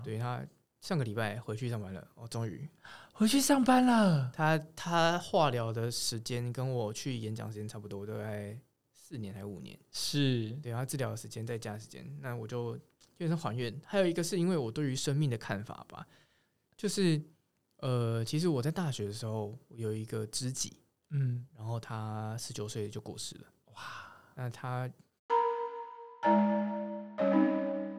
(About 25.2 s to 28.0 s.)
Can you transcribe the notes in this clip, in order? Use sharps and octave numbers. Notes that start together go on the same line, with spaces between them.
A#4 A#5 B5
G#3 E4 D5 G#5 A#5
G3 C#4 C#5 D#5
C4 D#4